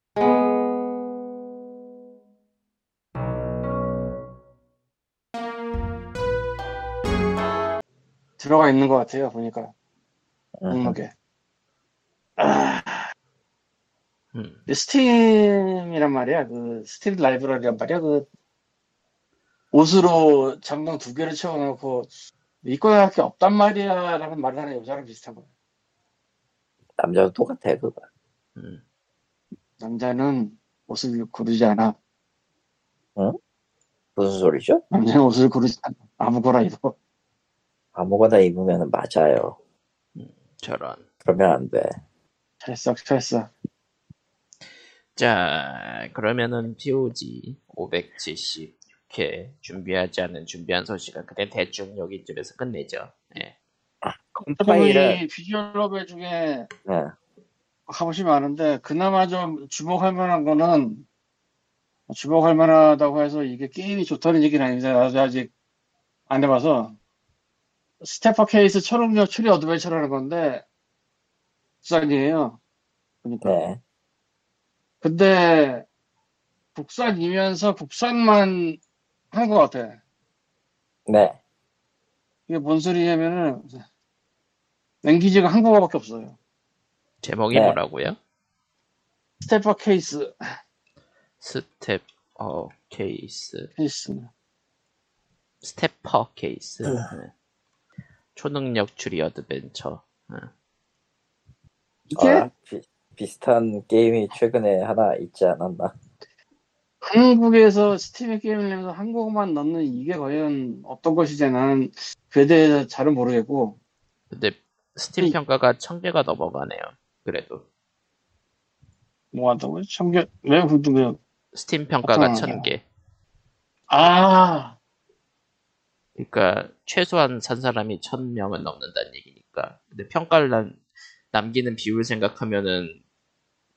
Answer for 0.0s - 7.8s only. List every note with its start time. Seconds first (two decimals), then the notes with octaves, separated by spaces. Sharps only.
0.16 G#3 B3
3.15 B1
3.63 C#4
5.34 A#3
5.74 F2
6.15 A#1 B4
6.59 G4
7.04 F#2 A#3 C#4 G#4 C#6
7.37 E3 A3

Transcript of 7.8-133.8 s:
들어가 있는 것 같아요 보니까. 음. 목록에. 아, 음. 근데 스팀이란 말이야. 그 스팀 라이브러리란 말이야. 그 옷으로 장당 두 개를 채워놓고 이거야 할게 없단 말이야 라는 말을 하는 여자랑 비슷한 거야 남자도 똑같아 그거. 음. 남자는 옷을 고르지 않아 무슨 소리죠? 남자는 옷을 고르지 않아 아무거나 입어 아무거나 입으면 맞아요. 저런. 그러면 안 돼. 잘했어 잘했어 자, 그러면은 POG 576회 준비하지 않은 준비한 소식은 그때 대충 여기쯤에서 끝내죠. 예. 컴파일은 이 비주얼 노벨 중에 네. 값이 많은데 그나마 좀 주목할 만한 거는 주목할 만하다고 해서 이게 게임이 좋다는 얘기는 아닌데 나도 아직 안 해봐서 스테퍼 케이스 초능력 추리 어드벤처라는 건데 국산이에요. 그러니까 네. 근데 국산이면서 국산만 한것 같아. 네. 이게 뭔 소리냐면은 language가 한국어밖에 없어요. 제목이 네. 뭐라고요? 스테퍼 케이스 스텝 어 케이스 케이스. 스태퍼 케이스 음. 네. 초능력 추리 어드벤처 네. 이게 아, 비, 비슷한 게임이 최근에 하나 있지 않았나? 한국에서 스팀에 게임을 내면서 한국어만 넣는 이게 과연 어떤 것이지 나는 그에 대해서 잘은 모르겠고. 근데 스팀 이- 평가가 1000개가 넘어가네요 그래도. 뭐 한다고요? 청계 왜 그게 스팀 평가가 1000개. 아! 그러니까 최소한 산 사람이 1000명은 넘는다는 얘기니까. 근데 평가를 남, 남기는 비율 생각하면은